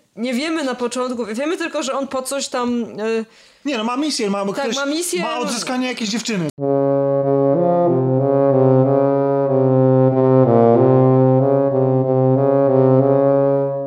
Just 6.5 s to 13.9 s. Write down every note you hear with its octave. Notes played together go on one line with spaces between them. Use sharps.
C#3
C#3
F3
C3
C#3
C3
C#3
C3
C3
A#2
C3
C#3
C3
C3
C#3
C3
C#3